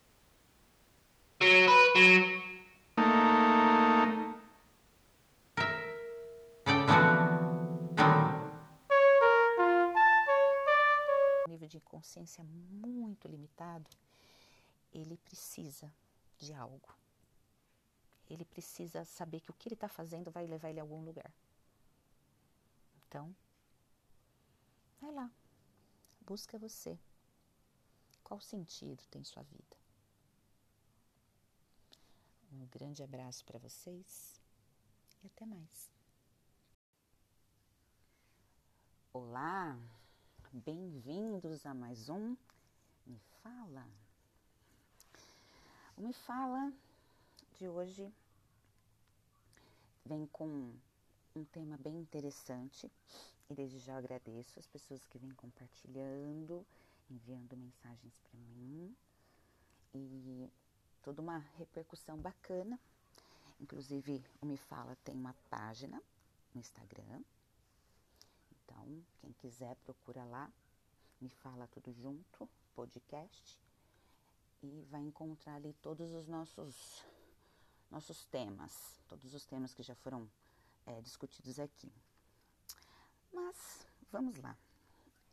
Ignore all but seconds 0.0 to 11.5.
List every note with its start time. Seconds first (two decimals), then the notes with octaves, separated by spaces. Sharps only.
1.41 F#3
1.67 B4
1.95 F#3
2.97 A3 A#3 D#4
5.57 A#4 E5
6.66 C#3 A4 D5 G5
6.88 D3 E3 F3 B3 C4 F#4
7.97 A#2 D3 D#3 F#3 G3 C4
8.91 C#5
9.21 A#4
9.58 F4
9.95 A5
10.28 C#5
10.67 D5
11.08 C#5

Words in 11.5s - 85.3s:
nível de consciência muito limitado, ele precisa de algo. Ele precisa saber que o que ele está fazendo vai levar ele a algum lugar. Então, vai lá, busca você. Qual sentido tem sua vida? Um grande abraço para vocês e até mais. Olá, bem-vindos a mais um Me Fala. O Me Fala de hoje vem com um tema bem interessante e desde já agradeço as pessoas que vêm compartilhando enviando mensagens para mim e toda uma repercussão bacana. Inclusive, o Me Fala tem uma página no Instagram. Então, quem quiser, procura lá. Me Fala Tudo Junto, podcast. E vai encontrar ali todos os nossos, nossos temas, todos os temas que já foram é, discutidos aqui. Mas, vamos lá.